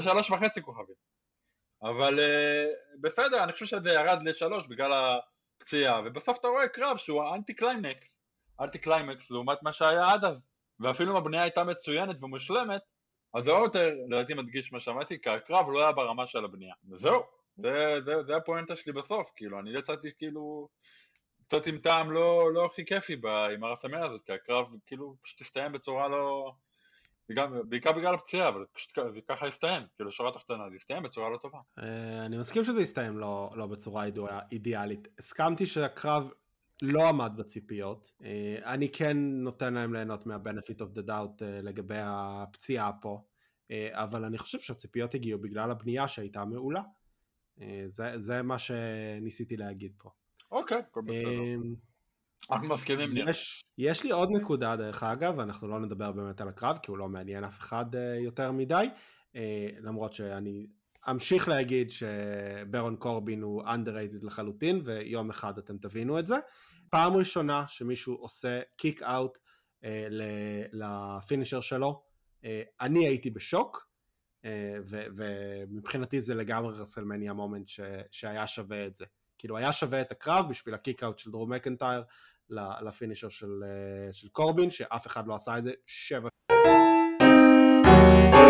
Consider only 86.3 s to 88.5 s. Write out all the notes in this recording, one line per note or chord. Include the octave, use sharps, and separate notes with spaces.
A#4
E4 A5
C4 D#4
D#2 F#3 F#4 C#5
C4 D4 G#4 A4 C#5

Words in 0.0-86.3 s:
שלוש וחצי כוכבים. אבל אה, בסדר, אני חושב שזה ירד לשלוש בגלל הפציעה, ובסוף אתה רואה קרב שהוא האנטי קליימקס, אנטי קליימקס לעומת מה שהיה עד אז, ואפילו אם הבנייה הייתה מצוינת ומושלמת, אז זה עוד יותר לדעתי מדגיש מה שאמרתי, כי הקרב לא היה ברמה של הבנייה. וזהו, זה, זה, זה הפואנטה שלי בסוף, כאילו, אני יצאתי כאילו קצת עם טעם לא, לא הכי כיפי עם הרסמל הזאת, כי הקרב כאילו פשוט הסתיים בצורה לא... וגם, בעיקר בגלל הפציעה, אבל פשוט ככה הסתיים, כאילו שורה תחתונה, זה הסתיים בצורה לא טובה. אה, אני מסכים שזה הסתיים לא, לא בצורה אידיאלית. הסכמתי שהקרב לא עמד בציפיות. אה, אני כן נותן להם ליהנות מה-benefit of the doubt אה, לגבי הפציעה פה, אבל אני חושב שהציפיות הגיעו בגלל הבנייה שהייתה מעולה. זה, זה מה שניסיתי להגיד פה. אוקיי, הכל בסדר. אנחנו מסכימים נראה. יש, יש לי עוד נקודה דרך אגב, אנחנו לא נדבר באמת על הקרב כי הוא לא מעניין אף אחד uh, יותר מדי, uh, למרות שאני אמשיך להגיד שברון קורבין הוא underrated לחלוטין ויום אחד אתם תבינו את זה. פעם ראשונה שמישהו עושה קיק אאוט uh, ל finisher שלו, uh, אני הייתי בשוק ומבחינתי זה לגמרי רסלמניה moment שהיה שווה את זה. כאילו היה שווה את הקרב בשביל ה kick out של דרו מקנטייר ל finisher של, אה, של קורבין, שאף אחד לא עשה את זה שבע